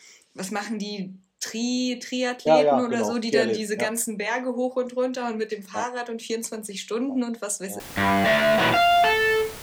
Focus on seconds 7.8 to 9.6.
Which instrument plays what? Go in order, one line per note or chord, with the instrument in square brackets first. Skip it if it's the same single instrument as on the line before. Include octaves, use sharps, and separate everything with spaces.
[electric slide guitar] G2
A3 D5 E5
A#2 D#3 E3 F#3 B3
F5
A4